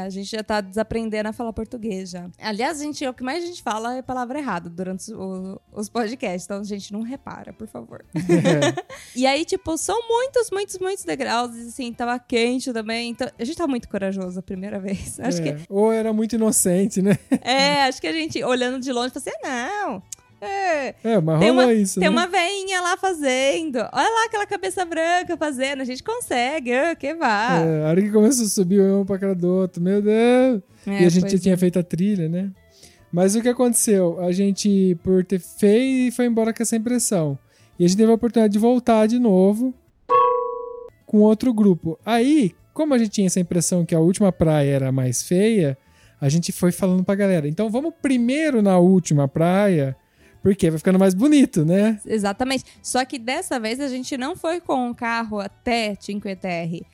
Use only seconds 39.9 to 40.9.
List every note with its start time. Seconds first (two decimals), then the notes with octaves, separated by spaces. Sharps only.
40.09 A#4 B4 B5 C#6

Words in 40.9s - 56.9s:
com outro grupo. Aí, como a gente tinha essa impressão que a última praia era mais feia, a gente foi falando pra galera. Então vamos primeiro na última praia, porque vai ficando mais bonito, né? Exatamente. Só que dessa vez a gente não foi com o carro até Cinque Terre.